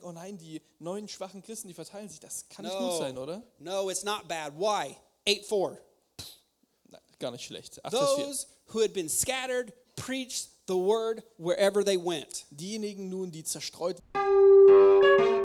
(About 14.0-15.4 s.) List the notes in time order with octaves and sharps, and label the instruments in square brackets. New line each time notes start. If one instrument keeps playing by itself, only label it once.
[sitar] G4
G2
C#5
A3